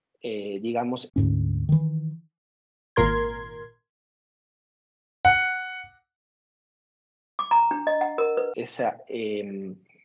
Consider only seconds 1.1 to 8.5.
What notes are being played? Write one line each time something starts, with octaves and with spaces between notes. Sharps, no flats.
D2 G#2 C#4
D#3 E3
G#1 A#2 A#4 C6 G#6
F#5
D6
A#5
D4
D#5
F#5
A#4
B4